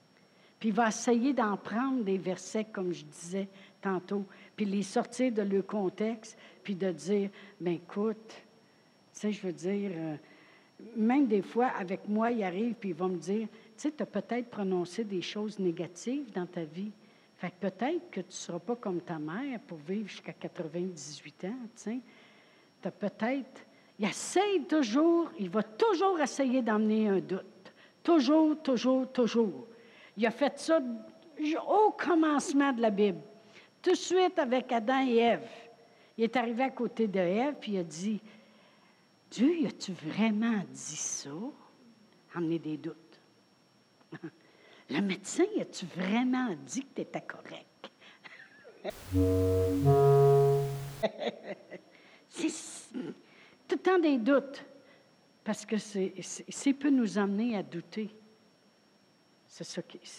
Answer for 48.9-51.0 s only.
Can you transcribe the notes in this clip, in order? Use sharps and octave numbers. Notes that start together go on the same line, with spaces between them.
F#2
C#3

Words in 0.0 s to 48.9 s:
Puis il va essayer d'en prendre des versets, comme je disais tantôt, puis les sortir de leur contexte, puis de dire, ben écoute, tu sais, je veux dire, euh, même des fois, avec moi, ils arrivent puis ils vont me dire, tu sais, tu as peut-être prononcé des choses négatives dans ta vie. Fait que peut-être que tu ne seras pas comme ta mère pour vivre jusqu'à 98 ans, tu sais. Tu as peut-être... Il essaye toujours, il va toujours essayer d'emmener un doute. Toujours, toujours, toujours. Il a fait ça au commencement de la Bible. Tout de suite avec Adam et Ève. Il est arrivé à côté de Ève, puis il a dit Dieu, as-tu vraiment dit ça? Emmener des doutes. Le médecin, as-tu vraiment dit que tu étais correct?